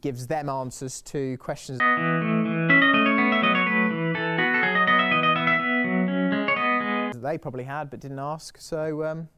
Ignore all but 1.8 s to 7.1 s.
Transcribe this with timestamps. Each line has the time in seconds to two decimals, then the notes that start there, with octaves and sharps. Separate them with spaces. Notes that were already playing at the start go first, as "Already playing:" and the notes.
Already playing: B3 D#5
1.97 E3
2.22 A3
2.45 E3
2.70 C#4 E5
2.82 D#5
2.94 A3 D#5
3.06 C#5
3.18 B3
3.32 E5
3.42 F#3 D#5
3.55 C#5
3.66 A3 B4
3.91 E3
4.15 E3 A4
4.38 B3 F#4
4.54 A4
4.63 F#3 G#4
4.75 D#5
4.87 B3 D#5
4.99 E5
5.11 E3 D#5
5.23 D#5
5.36 B3 E5
5.47 E5
5.59 B3
5.84 F#3
6.08 C#4
6.32 G#3
6.48 C#5
6.56 B3 D#5
6.80 G#3